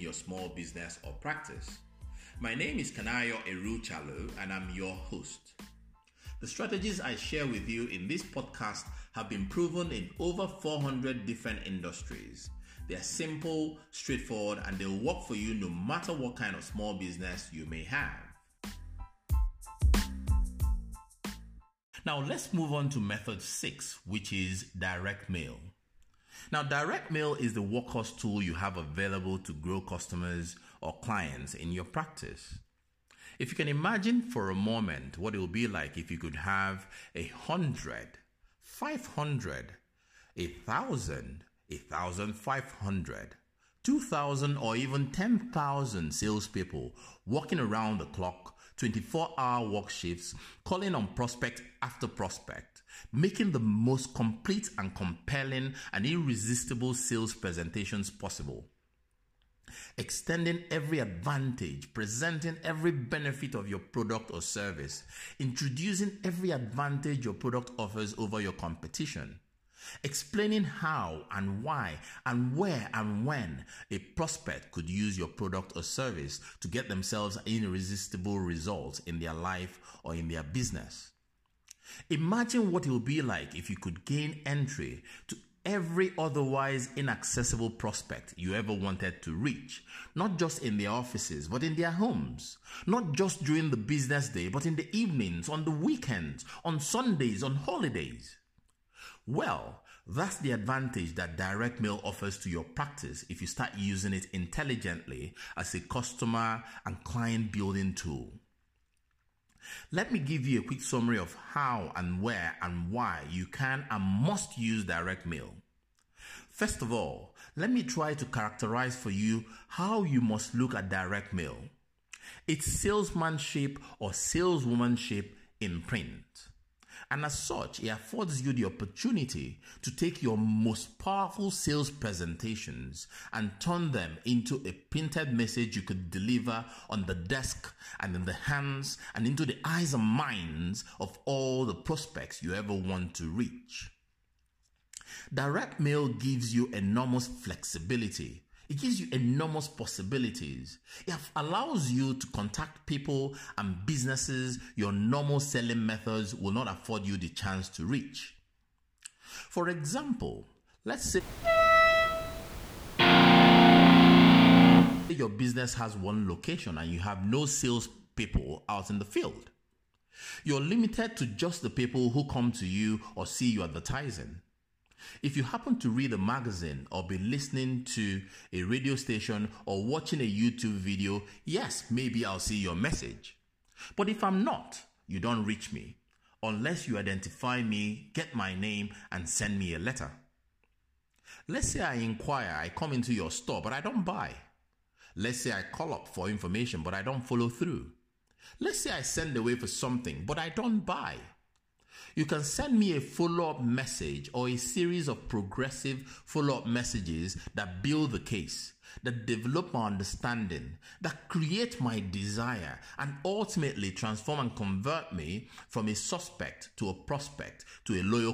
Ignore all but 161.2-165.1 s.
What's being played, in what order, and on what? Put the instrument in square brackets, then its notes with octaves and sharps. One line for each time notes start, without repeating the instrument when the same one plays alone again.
[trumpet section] E5
[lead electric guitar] F2 A#2